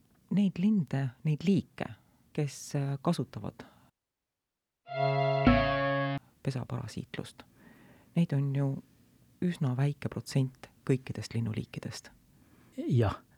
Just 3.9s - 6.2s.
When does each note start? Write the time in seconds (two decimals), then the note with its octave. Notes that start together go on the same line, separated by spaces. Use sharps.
4.91 C#3 E5 F5
5.47 A1 C#3 B3 C#5 E6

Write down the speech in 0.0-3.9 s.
Neid linde, neid liike, kes äh, kasutavad